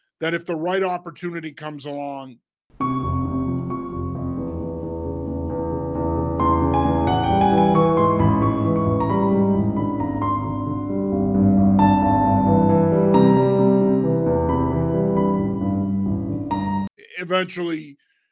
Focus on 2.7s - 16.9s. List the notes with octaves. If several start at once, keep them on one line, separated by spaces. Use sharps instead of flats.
C3 C#6
F1
C3
F3
F3 C#6
F1
F2
E2
E2
E2
C#3
E2
E2
C#3
E2
C#3
E2 C6
C#3
G#5
E2
A1 F#5
G5
G3
G#5
E3
G#5
E3 C#6
G#2 C6
A1 B5
G#2 C#6
E3
C#6
A1
A#5
G3 B5
G#2
A1
D3 B5
G#1 A#5
G#1 C6
D3
D3
G3
G#1
G2
G#1
D3 A5
G#1
G2
E3
E3
G3
C3 A#5
G3
C3
C3
E3
E2
C3 B5
E3
G3
D3 B5
A1
G2
G2
A1
D3
G2 A#5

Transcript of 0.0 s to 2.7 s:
that if the right opportunity comes along,